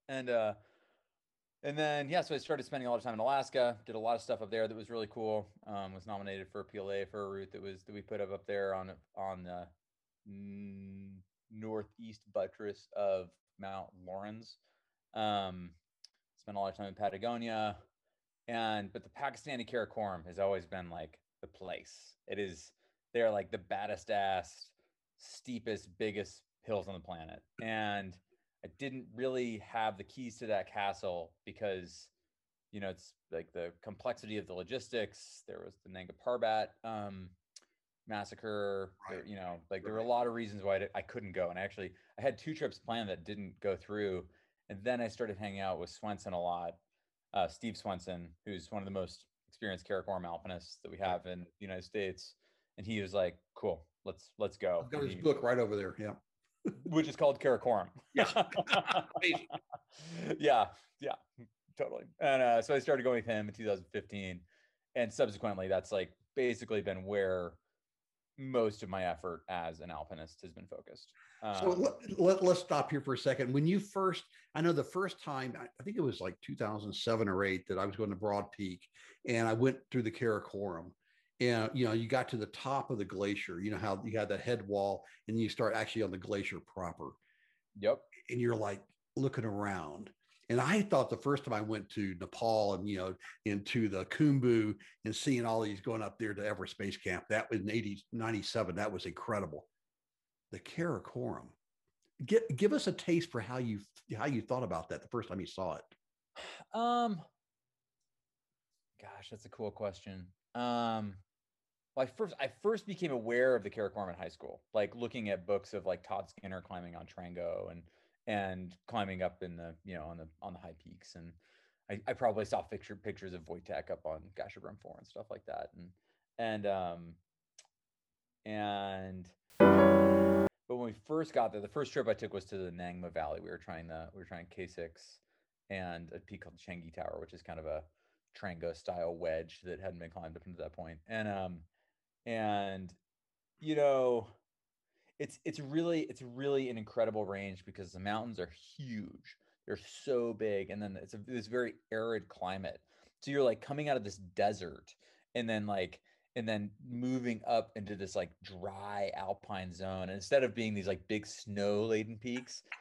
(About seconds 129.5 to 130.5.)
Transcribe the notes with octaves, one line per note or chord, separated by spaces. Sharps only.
F#2 E3 G3 B4
C#5